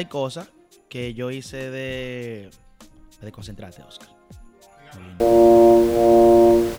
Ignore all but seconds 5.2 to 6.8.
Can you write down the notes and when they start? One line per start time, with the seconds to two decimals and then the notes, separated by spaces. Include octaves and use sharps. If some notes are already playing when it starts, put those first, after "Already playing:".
Already playing: A#2
5.88 A#2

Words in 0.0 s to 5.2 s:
Hay cosas que yo hice de, de concentrarte, Oscar.